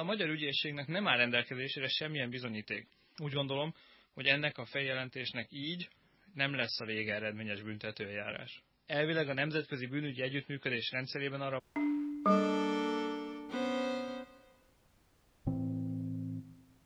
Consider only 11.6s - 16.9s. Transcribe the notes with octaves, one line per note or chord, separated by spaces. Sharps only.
D4
G3 A#3 D4 A4
B3 C#4 C5
A2 E3 C4